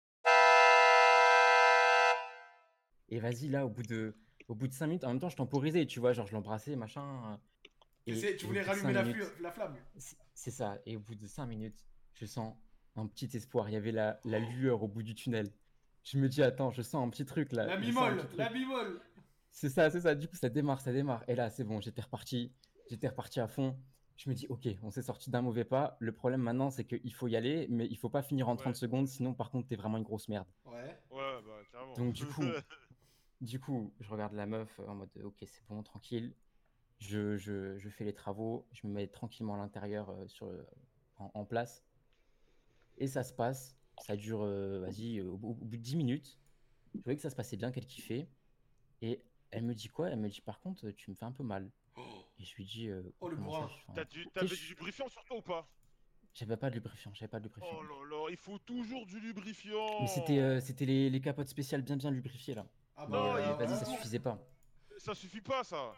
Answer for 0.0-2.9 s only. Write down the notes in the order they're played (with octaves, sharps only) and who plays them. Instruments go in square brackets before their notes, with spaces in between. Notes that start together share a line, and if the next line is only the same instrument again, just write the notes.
[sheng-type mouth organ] B4 E5 F5 G5 A5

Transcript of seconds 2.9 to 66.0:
et vas-y, là, au bout de, au bout de 5 minutes, en même temps, je temporisais, tu vois, genre je l'embrassais, machin. euh, Tu et- sais, et tu au voulais rallumer la, minutes- flu- la flamme. c'est- ça. Et au bout de 5 minutes, je sens un petit espoir. Il y avait la, la lueur au bout du tunnel. Je me dis, attends, je sens un petit truc là. La bimole, la bimole. C'est ça, c'est ça. Du coup, ça démarre, ça démarre. Et là, c'est bon, j'étais reparti. J'étais reparti à fond. Je me dis, ok, on s'est sorti d'un mauvais pas. Le problème maintenant, c'est qu'il faut y aller, mais il faut pas finir en 30 Ouais. secondes, sinon, par contre, t'es vraiment une grosse merde. Ouais. Ouais, bah carrément. Donc, du coup, du coup, je regarde la meuf euh, en mode, ok, c'est bon, tranquille. Je, je, je fais les travaux, je me mets tranquillement à l'intérieur euh, sur, le- en, en place. Et ça se passe. Ça dure, euh, vas-y, euh, au, bout- au bout de 10 minutes. Je voyais que ça se passait bien, qu'elle kiffait. Et elle me dit quoi? Elle me dit, par contre, tu me fais un peu mal. Et je lui dis, euh, Oh, le comment je- T'as du- T'avais du lubrifiant sur toi ou pas? J'avais pas de lubrifiant, j'avais pas de lubrifiant. Oh là là, il faut toujours du lubrifiant. Mais c'était euh, c'était les, les capotes spéciales bien bien lubrifiées là. Ah bah, euh, vas-y, ça suffisait pas. Ça suffit pas ça.